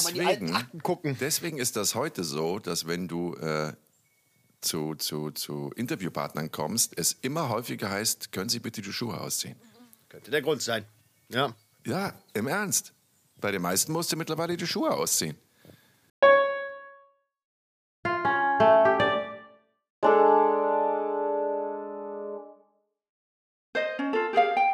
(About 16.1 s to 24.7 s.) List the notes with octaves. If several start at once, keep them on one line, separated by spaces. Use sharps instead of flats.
C#5
F4
C#4
A3
G4
D5
G#3 D4 A4
C5 D#5
C#4
F4 A4
G4 G#4 A#4 F5
G5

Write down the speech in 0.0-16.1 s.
auch mal in die alten Akten gucken. deswegen ist das heute so, dass wenn du äh, zu, zu, zu Interviewpartnern kommst, es immer häufiger heißt, können Sie bitte die Schuhe ausziehen? Könnte der Grund sein. Ja. Ja, im Ernst. Bei den meisten musst du mittlerweile die Schuhe ausziehen.